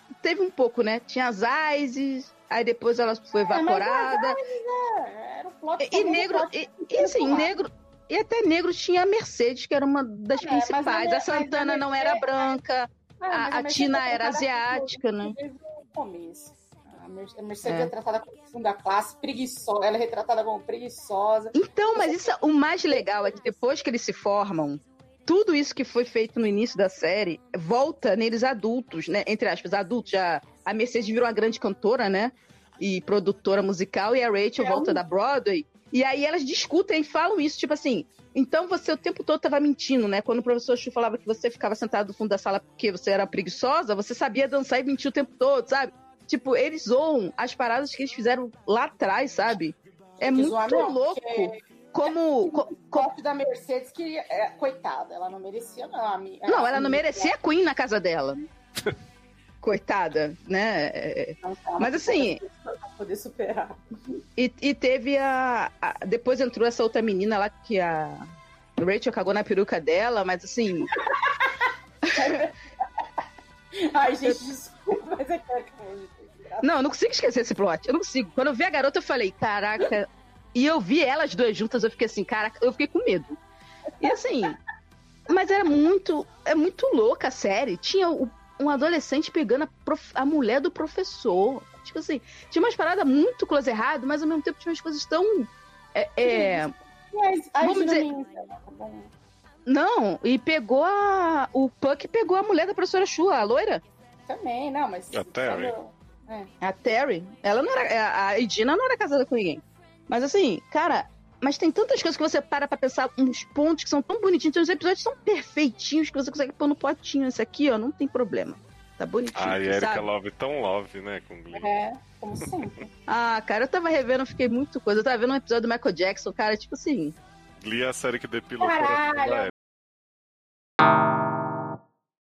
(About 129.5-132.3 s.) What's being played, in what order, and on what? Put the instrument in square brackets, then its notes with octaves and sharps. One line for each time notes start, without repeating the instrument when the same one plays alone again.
[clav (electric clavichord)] A2 C3 D#3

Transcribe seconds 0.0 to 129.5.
teve um pouco, né? Tinha as Isis, aí depois ela foi É, mas evaporada. É, era o plot E, e negro, plot e, e assim, negro. E até negro tinha a Mercedes, que era uma das É, a principais. Mer- A Santana a não era Mercedes- branca. Ah, a- Tina é era asiática, né? Desde o começo. A Mer- a Mercedes É. é. tratada como segunda classe, preguiçosa. Ela é retratada como preguiçosa. Então, mas isso, o mais legal é que depois que eles se formam, tudo isso que foi feito no início da série volta neles adultos, né? Entre aspas, adultos. Já, a Mercedes virou uma grande cantora, né? E produtora musical, e a Rachel É volta um- da Broadway. E aí elas discutem e falam isso, tipo assim, então você o tempo todo tava mentindo, né? Quando o professor Chu falava que você ficava sentado no fundo da sala porque você era preguiçosa, você sabia dançar e mentir o tempo todo, sabe? Tipo, eles zoam as paradas que eles fizeram lá atrás, sabe? É muito zoar louco. porque Como, co- O copo da Mercedes que, é, coitada, ela não merecia, não. A mi- Não, a ela não merecia Queen na casa dela. Coitada, né? Não, calma, Mas assim- poder superar. E, e teve a, a- Depois entrou essa outra menina lá que a Rachel cagou na peruca dela, mas assim. Ai, gente, desculpa, mas é que é Não, eu não consigo esquecer esse plot. Eu não consigo. Quando eu vi a garota, eu falei, caraca. E eu vi elas duas juntas, eu fiquei assim, caraca, eu fiquei com medo. E assim. Mas era muito. É muito louca a série. Tinha o- um adolescente pegando a, prof- a mulher do professor. Tipo assim, tinha umas paradas muito close errado, mas ao mesmo tempo tinha umas coisas tão. É, é, Mas, ai, Vamos dizer- dinamita, tá não, e pegou a. O Puck pegou a mulher da professora Shua, a loira. Também, não, mas. A Terry. É. A Terry, ela não era. A Edina não era casada com ninguém. Mas assim, cara, mas tem tantas coisas que você para pra pensar, uns pontos que são tão bonitinhos, tem uns episódios são perfeitinhos que você consegue pôr no potinho. Esse aqui, ó, não tem problema. Tá bonitinho. Ai, Erika sabe? Love tão love, né, com Glee. É, como sempre. Ah, cara, eu tava revendo, fiquei muito coisa. Eu tava vendo um episódio do Michael Jackson, cara, tipo assim. Glee é a série que depilou o coração da Caralho, Erika.